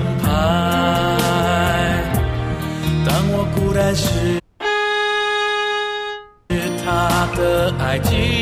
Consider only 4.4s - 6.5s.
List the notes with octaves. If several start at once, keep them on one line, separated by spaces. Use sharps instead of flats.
G#4 D#6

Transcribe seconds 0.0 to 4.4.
牌；当我孤单时，